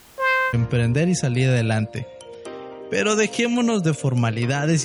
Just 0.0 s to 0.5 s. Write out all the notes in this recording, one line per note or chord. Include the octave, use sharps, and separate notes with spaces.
C5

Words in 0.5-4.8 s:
emprender y salir adelante. Pero dejémonos de formalidades